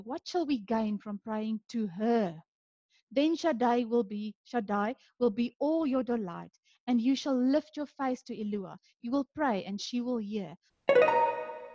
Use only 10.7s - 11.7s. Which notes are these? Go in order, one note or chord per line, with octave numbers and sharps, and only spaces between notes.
C#5
B4
D#5
A#5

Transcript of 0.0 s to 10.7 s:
What shall we gain from praying to her? Then Shaddai will be Shaddai will be all your delight, and you shall lift your face to Elua. You will pray, and she will hear.